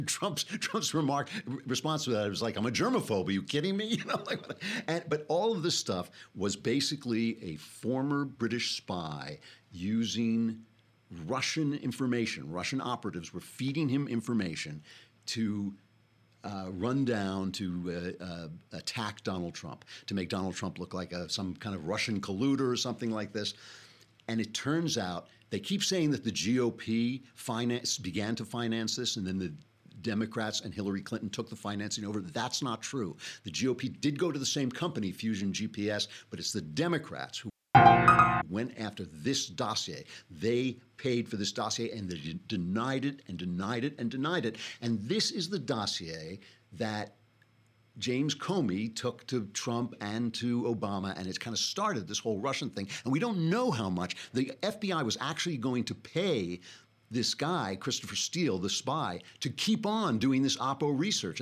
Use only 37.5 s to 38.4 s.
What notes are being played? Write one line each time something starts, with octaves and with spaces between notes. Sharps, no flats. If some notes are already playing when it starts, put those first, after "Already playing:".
C2 A#2 F3 G5
G5
D#6
D#6